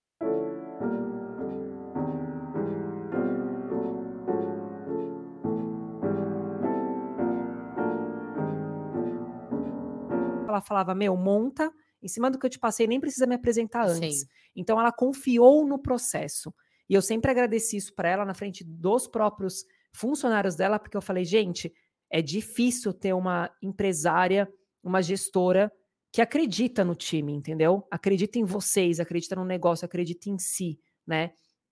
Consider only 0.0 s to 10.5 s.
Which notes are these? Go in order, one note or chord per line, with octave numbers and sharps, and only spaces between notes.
D3 F3 A3 C#4 E4
B1 A#2 G3 A#3
F2 D3 G3
E2 C3 D#3
G#2 E3 G3
B1 B2 G3 C4 F4
C2 A#2 F#3 A3
G#2 F3 A3 C#4 F#4
C#3 F3 A3
B1 A2 E3 A3
G#1 G#2 E3 G3
B2 G3 C4 E4 A4
C2 A#2 F3 A#3
A2 F3 A#3 D4 F#4
G2 D#3 G#3 C4 D#4
B1 A#2 F3
E1 D#2 C#3
E2 C3 F3 A#3 C#4